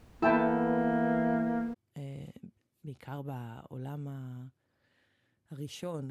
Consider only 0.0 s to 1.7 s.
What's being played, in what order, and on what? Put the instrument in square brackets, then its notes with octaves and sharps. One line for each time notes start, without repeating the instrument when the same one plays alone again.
[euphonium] E3 [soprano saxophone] A#3 [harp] B3 A4 [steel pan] E4 G5 A5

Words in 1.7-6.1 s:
אה, בעיקר בעולם ה... הראשון,